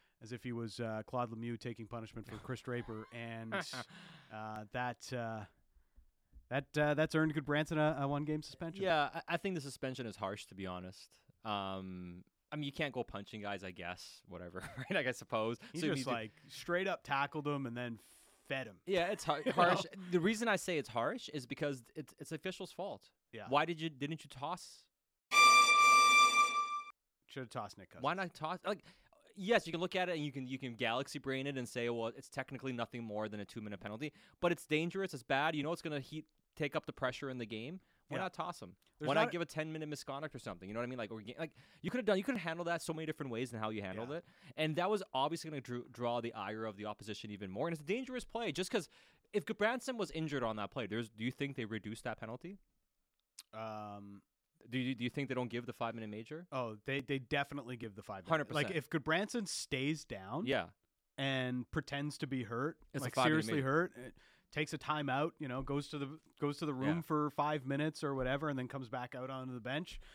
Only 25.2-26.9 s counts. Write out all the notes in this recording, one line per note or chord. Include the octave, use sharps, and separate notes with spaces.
D6
D6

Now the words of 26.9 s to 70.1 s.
Should have tossed Nick Cousins. Why not toss? Like, yes, you can look at it and you can you can galaxy brain it and say, well, it's technically nothing more than a two minute penalty, but it's dangerous. It's bad. You know, it's gonna heat take up the pressure in the game. Why Yeah. not toss him? There's Why not- not give a ten minute misconduct or something? You know what I mean? Like, or, like you could have done. You could have handled that so many different ways than how you handled Yeah. it, and that was obviously going to draw the ire of the opposition even more. And it's a dangerous play, just because if Branson was injured on that play, there's. Do you think they reduced that penalty? Um, Do you do you think they don't give the five minute major? oh, they they definitely give the five. 100%. Like if Gudbranson stays down, Yeah, and pretends to be hurt, It's like seriously hurt, uh, takes a timeout, you know, goes to the goes to the room Yeah. for five minutes or whatever, and then comes back out onto the bench